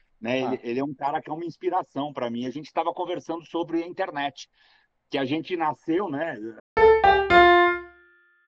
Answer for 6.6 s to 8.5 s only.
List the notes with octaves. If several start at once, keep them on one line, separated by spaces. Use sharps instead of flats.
A4
G4
F4